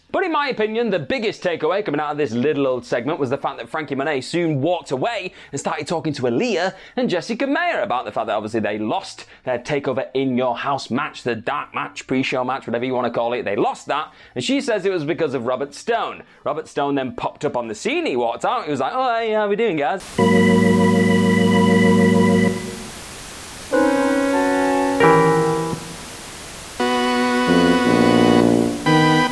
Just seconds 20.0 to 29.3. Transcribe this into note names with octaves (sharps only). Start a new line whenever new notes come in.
G#2 F#3 A#3 B5
C4 C#4 D#4 B4 C5
F#4 A5
E2 A#2 D#3 E3 G4 A#4
B3 F#4
F2
A#1
D#3 B3 G5 B5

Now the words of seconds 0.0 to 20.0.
But in my opinion, the biggest takeaway coming out of this little old segment was the fact that Franky Monet soon walked away and started talking to Aliyah and Jessi Kamea about the fact that obviously they lost their takeover in your house match, the dark match, pre-show match, whatever you want to call it. They lost that, and she says it was because of Robert Stone. Robert Stone then popped up on the scene. He walked out. He was like, "Oh, hey, how are we doing, guys?